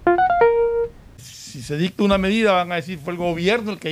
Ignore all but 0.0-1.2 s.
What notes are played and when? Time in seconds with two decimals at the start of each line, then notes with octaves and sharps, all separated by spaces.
0.07 F4
0.18 F#5
0.30 F5
0.41 A#4